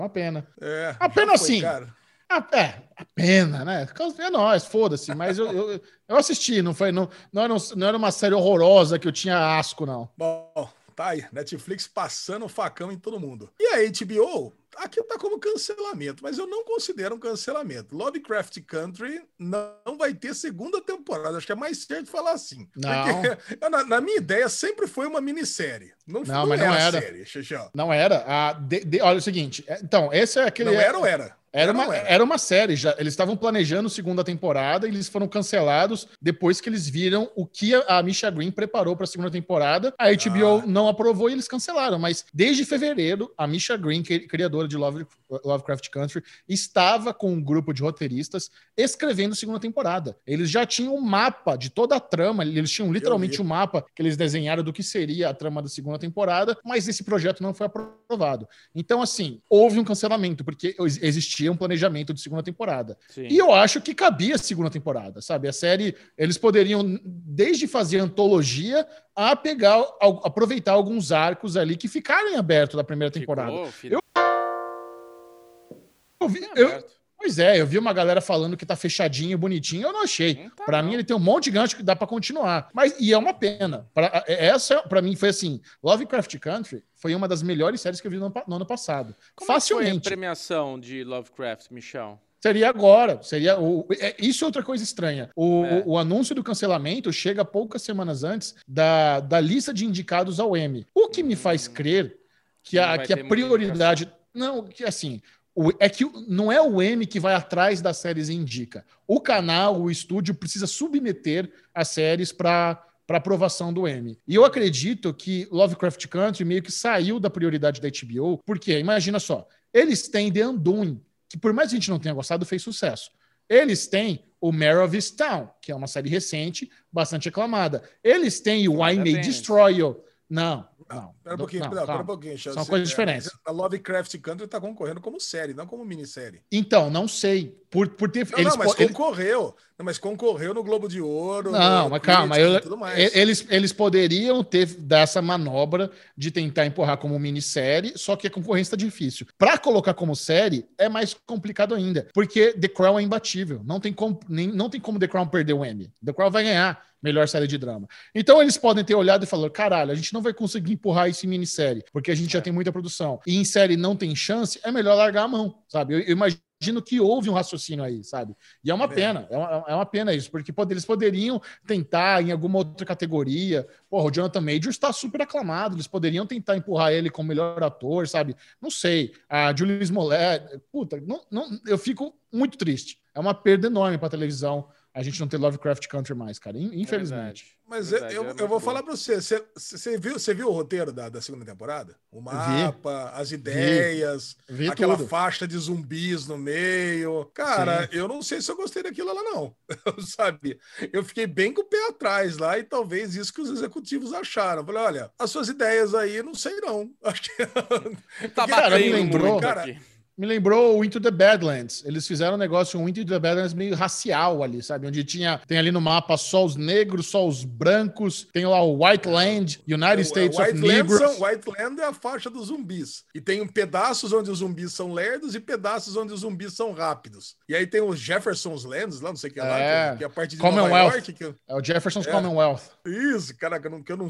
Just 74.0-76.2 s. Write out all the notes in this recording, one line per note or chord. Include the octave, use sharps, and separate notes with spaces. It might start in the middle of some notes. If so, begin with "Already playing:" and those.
F4 A#4 C5 D5 F5 F#5